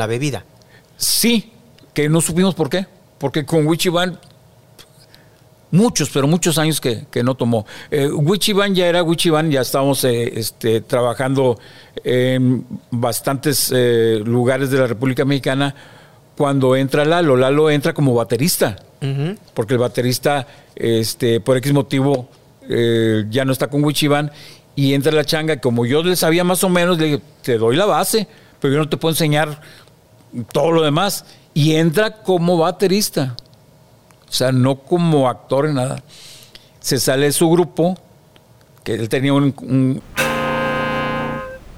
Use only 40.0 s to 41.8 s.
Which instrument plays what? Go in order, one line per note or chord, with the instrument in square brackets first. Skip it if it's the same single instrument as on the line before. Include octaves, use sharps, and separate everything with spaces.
[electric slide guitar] A#2 D3 A#3 [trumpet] G#3 [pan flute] C5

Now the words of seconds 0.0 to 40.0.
la bebida. Sí, que no supimos por qué. Porque con Wichiban, muchos, pero muchos años que, que no tomó. Eh, Wichiban ya era Wichiban, ya estábamos eh, este, trabajando en bastantes eh, lugares de la República Mexicana. Cuando entra Lalo, Lalo entra como baterista. Porque el baterista, este, por X motivo, eh, ya no está con Wichiban y entra la changa. Como yo le sabía más o menos, le dije, te doy la base, pero yo no te puedo enseñar todo lo demás. Y entra como baterista, o sea, no como actor en nada. Se sale de su grupo, que él tenía un,